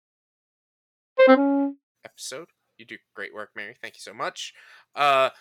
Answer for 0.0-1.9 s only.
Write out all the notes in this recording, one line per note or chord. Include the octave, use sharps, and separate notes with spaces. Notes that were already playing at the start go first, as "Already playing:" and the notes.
C5
C4
C#4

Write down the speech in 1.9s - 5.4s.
episode. You do great work, Mary. Thank you so much. Uh,